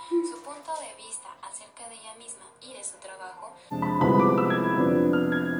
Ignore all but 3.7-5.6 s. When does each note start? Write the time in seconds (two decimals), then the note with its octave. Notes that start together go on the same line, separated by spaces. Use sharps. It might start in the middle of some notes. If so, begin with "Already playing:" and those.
Already playing: F2 C3 G#3 D4 A5
3.82 B5
4.00 C2 C3 F3 G#3 B3 B5
4.20 D6
4.38 E6
4.50 G#6
4.75 F2 C3 F3 B3 D4
5.13 F6
5.32 G#6